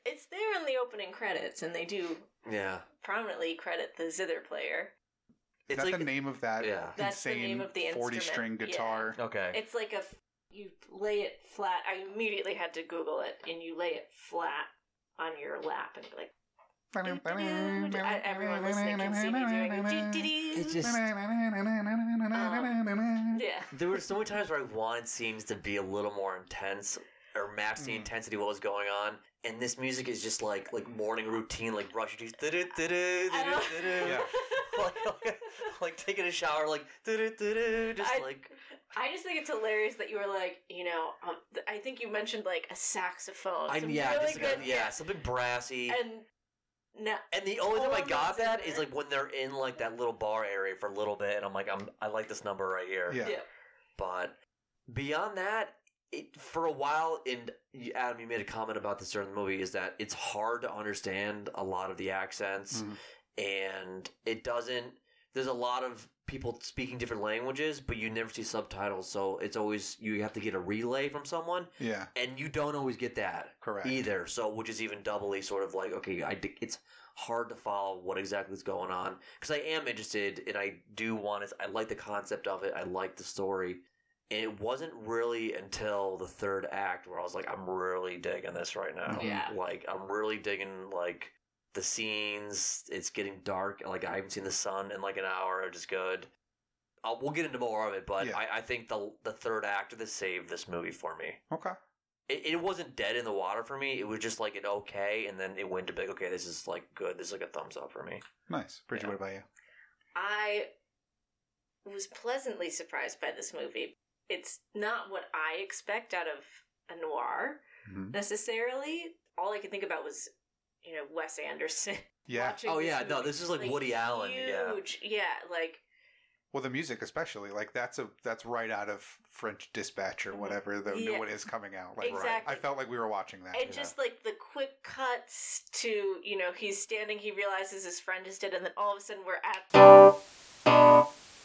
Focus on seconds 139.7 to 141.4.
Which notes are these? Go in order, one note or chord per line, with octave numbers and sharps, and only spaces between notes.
C3 G3 D4 G4 B4
B2 G#3 B3 D4